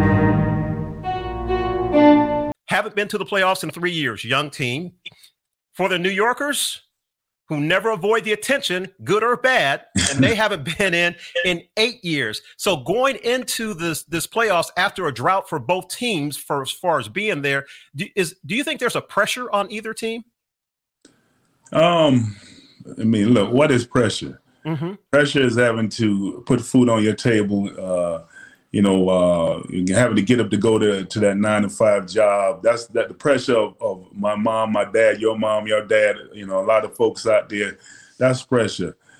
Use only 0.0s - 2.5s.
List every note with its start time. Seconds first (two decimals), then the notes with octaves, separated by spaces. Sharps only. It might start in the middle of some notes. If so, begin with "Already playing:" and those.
Already playing: A1 G2 D#3
1.04 A#1 A#2 F#4
1.48 F#4
1.93 D4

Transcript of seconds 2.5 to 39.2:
haven't been to the playoffs in three years. Young team. For the New Yorkers, who never avoid the attention, good or bad, and they haven't been in in eight years. So going into this this playoffs after a drought for both teams, for as far as being there, do, is do you think there's a pressure on either team? Um, I mean, look, what is pressure? Mm-hmm. Pressure is having to put food on your table. Uh, you know, uh, having to get up to go to, to that nine to five job. That's that the pressure of, of, my mom, my dad, your mom, your dad. You know, a lot of folks out there. That's pressure.